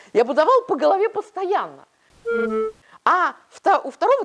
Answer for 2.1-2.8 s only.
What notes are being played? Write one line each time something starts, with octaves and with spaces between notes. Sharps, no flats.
A#4
A3
A4